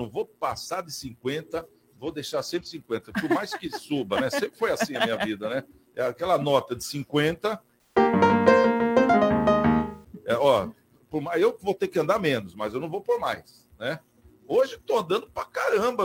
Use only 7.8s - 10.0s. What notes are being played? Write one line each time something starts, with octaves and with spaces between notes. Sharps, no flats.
A#3 G4
G2
A#4
A#3
A#3 C5
A#3
A#3
C4 C5
F5
G#3
D#5
D#2
G#3 D#5
D#2